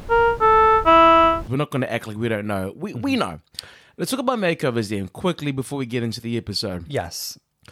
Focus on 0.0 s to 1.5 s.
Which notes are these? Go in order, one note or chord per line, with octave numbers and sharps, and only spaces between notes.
A#4
A4
E4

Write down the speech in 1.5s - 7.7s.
We're not going to act like we don't know. We Mm-hmm. we know. Let's talk about makeovers then quickly before we get into the episode. Yes.